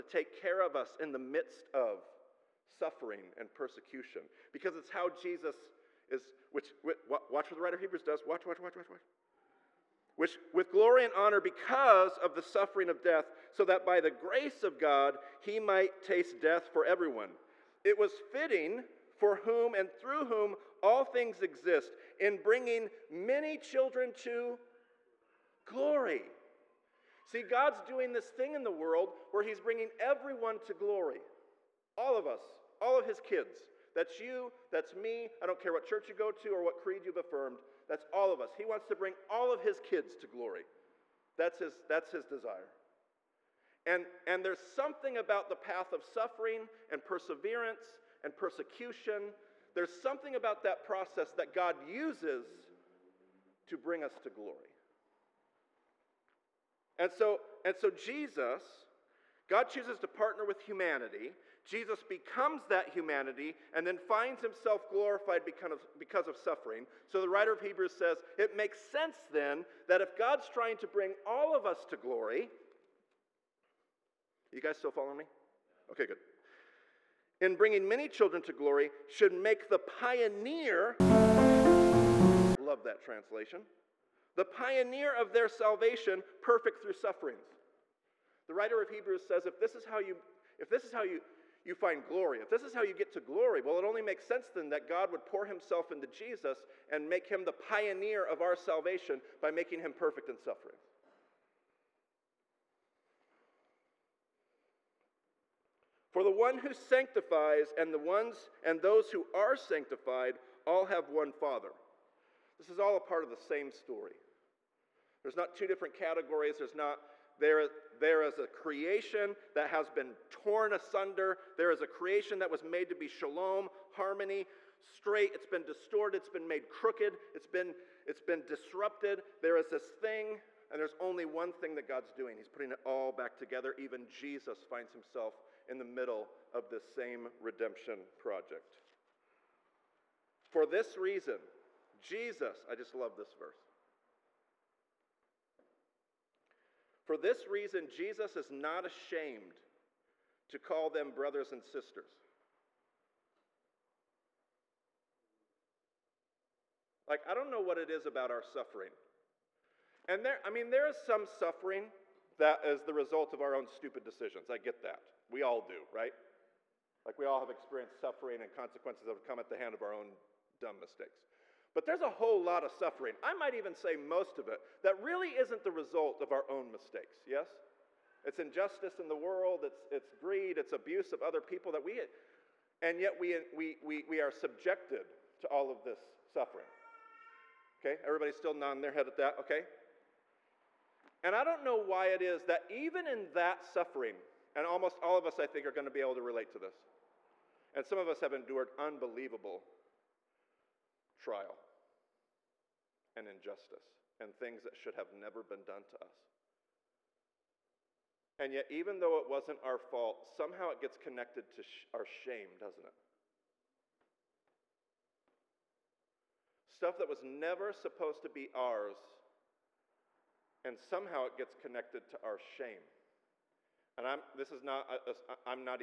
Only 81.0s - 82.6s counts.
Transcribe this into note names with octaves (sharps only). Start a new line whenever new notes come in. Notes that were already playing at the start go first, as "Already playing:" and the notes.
Already playing: F#2 C#3 F#3
A3
C4
F4
A#2
F#3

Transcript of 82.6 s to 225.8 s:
love that translation, the pioneer of their salvation perfect through sufferings. The writer of Hebrews says if this is how you if this is how you, you find glory, if this is how you get to glory, well, it only makes sense then that God would pour himself into Jesus and make him the pioneer of our salvation by making him perfect in suffering. For the one who sanctifies and the ones and those who are sanctified all have one Father. This is all a part of the same story. There's not two different categories. There's not there, there is a creation that has been torn asunder. There is a creation that was made to be shalom, harmony, straight. It's been distorted. It's been made crooked. It's been, it's been disrupted. There is this thing, and there's only one thing that God's doing. He's putting it all back together. Even Jesus finds himself in the middle of this same redemption project. For this reason, Jesus, I just love this verse. For this reason, Jesus is not ashamed to call them brothers and sisters. Like, I don't know what it is about our suffering. And there, I mean, there is some suffering that is the result of our own stupid decisions. I get that. We all do, right? Like, we all have experienced suffering and consequences that have come at the hand of our own dumb mistakes. But there's a whole lot of suffering, I might even say most of it, that really isn't the result of our own mistakes, yes? It's injustice in the world, it's, it's greed, it's abuse of other people that we, and yet we, we, we, we are subjected to all of this suffering. Okay, everybody's still nodding their head at that, okay? And I don't know why it is that even in that suffering, and almost all of us, I think, are going to be able to relate to this, and some of us have endured unbelievable trial and injustice and things that should have never been done to us. And yet, even though it wasn't our fault, somehow it gets connected to sh- our shame, doesn't it? Stuff that was never supposed to be ours, and somehow it gets connected to our shame. And I'm, this is not, a, a, I'm not